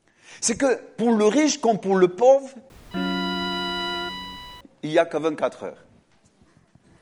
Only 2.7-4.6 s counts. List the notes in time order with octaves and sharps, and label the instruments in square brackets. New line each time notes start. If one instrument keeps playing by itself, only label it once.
[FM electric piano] F#3 C#4 [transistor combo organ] F4 [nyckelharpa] B5